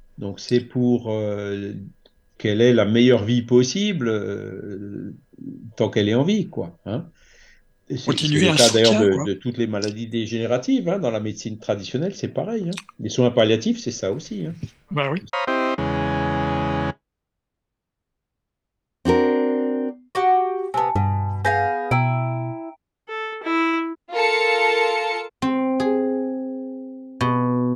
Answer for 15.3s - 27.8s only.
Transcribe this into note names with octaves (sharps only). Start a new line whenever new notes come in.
C5 C#5 F5 A#5 B5 D#6
C4 E4 G4 C5 D#5
E2 C#3 G#3
C4 D4 F#4 A#4
F#4 G4 F#5
C3 B3 G#5 A5
G2 B2
B3 G#4 F5 G#5 G6 A#6
B2 E4 G5 A#5 D7
A4
E4
F4 A4 A#4 A5 C#7
C4
G#4
B2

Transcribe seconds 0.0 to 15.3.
donc c'est pour euh, quelle est la meilleure vie possible euh, tant qu'elle est en vie, quoi. Hein. C'est le cas d'ailleurs de, toutes les maladies dégénératives. Hein, dans la médecine traditionnelle, c'est pareil. Hein. Les soins palliatifs, c'est ça aussi. Hein. Bah oui.